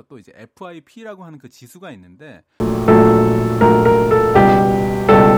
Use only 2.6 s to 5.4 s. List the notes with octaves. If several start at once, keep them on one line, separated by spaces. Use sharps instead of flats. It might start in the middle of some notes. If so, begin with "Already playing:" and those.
Already playing: A#1 A#2 F#3 A3
A#1 A#2 F#3 A3 A4
A#1 A#2 F#3 A3 A#4
A#4
A4
C#2 B2 G3 G4
C#2 B2 G3 A4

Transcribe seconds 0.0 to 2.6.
또 이제 FIP라고 하는 그 지수가 있는데